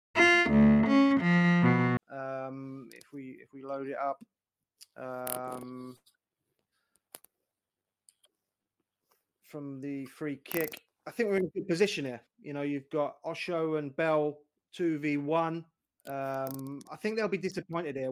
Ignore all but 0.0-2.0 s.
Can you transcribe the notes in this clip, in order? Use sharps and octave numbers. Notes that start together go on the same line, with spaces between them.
F4
D2
C#4
F3
B2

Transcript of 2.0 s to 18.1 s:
Um, if we if we load it up, um, from the free kick, I think we're in a good position here. You know, you've got Osho and Bell two v one. Um, I think they'll be disappointed here.